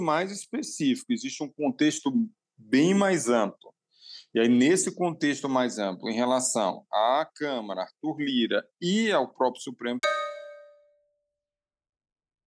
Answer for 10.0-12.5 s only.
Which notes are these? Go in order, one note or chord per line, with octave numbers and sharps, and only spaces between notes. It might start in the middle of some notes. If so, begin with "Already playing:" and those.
D5 D#5 D#6 G6 C#7